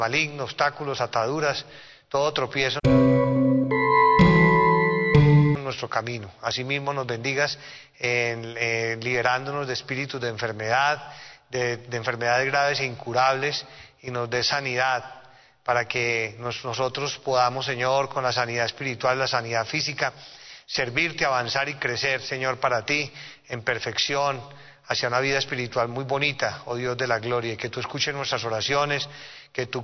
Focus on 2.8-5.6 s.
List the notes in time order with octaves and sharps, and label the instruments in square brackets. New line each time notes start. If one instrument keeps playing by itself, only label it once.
[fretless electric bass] C3 [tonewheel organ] B4 C#5
[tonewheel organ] C4
A4 B5 C6
[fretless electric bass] E3 F#3
D3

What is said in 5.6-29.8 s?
en nuestro camino. Asimismo nos bendigas en, liberándonos de espíritus de enfermedad, de, enfermedades graves e incurables y nos dé sanidad para que nosotros podamos, Señor, con la sanidad espiritual, la sanidad física, servirte, avanzar y crecer, Señor, para ti en perfección, hacia una vida espiritual muy bonita, oh Dios de la gloria, y que tú escuches nuestras oraciones, que tú